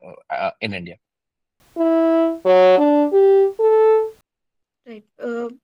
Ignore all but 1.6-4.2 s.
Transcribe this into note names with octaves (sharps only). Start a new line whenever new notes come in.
E4
F#3
D4
G4
A4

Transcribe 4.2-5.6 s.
Right. Uh,